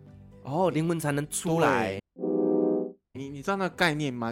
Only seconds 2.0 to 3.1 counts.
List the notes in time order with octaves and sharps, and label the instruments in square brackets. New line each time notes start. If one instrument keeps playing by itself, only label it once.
[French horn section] F3 F#3 G#3 B3 D#4 G4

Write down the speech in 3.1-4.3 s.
你你知道那个概念吗？